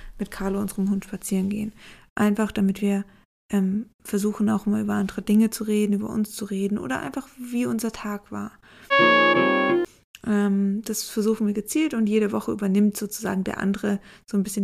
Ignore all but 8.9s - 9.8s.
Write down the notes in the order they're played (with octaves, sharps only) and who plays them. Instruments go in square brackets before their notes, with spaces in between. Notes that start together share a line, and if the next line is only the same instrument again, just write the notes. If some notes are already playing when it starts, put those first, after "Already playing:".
Already playing: [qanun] C#4 [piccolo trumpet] C#5
[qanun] F3 A#3 D#4 G#4
[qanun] G3 C4 F4 [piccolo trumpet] C#5
[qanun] F4